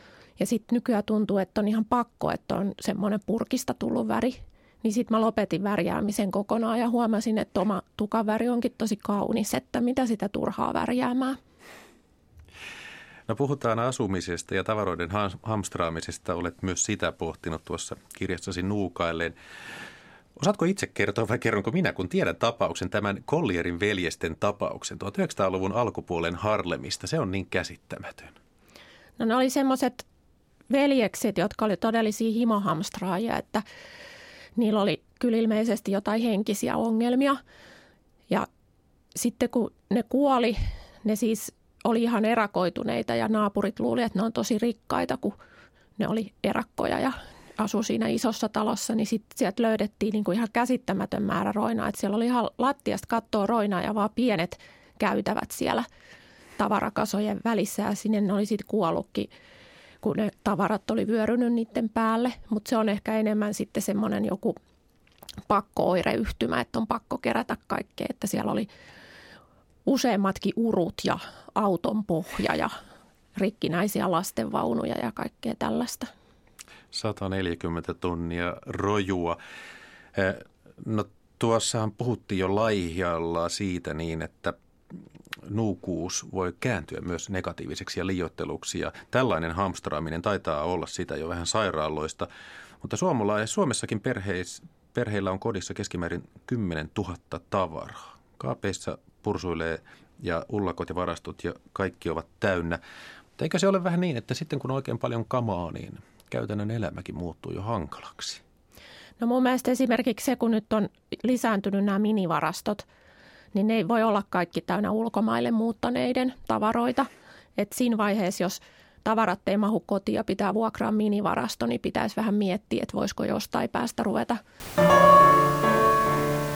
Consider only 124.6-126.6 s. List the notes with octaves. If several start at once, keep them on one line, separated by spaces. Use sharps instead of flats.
F3 D5
C#5
D5
D3
A3 C#5
D3